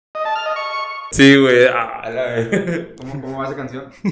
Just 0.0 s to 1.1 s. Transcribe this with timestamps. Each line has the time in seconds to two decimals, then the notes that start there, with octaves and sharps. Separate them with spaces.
0.15 D#5
0.25 A5
0.35 F6
0.46 D#5
0.56 C#6